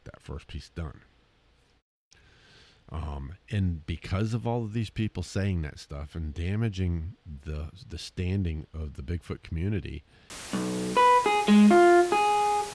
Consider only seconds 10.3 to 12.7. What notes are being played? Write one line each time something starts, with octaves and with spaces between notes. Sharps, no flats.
B1
B4
G#4
G#3
F4
G#4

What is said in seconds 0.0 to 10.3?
that first piece done. Um, and because of all of these people saying that stuff and damaging the the standing of the Bigfoot community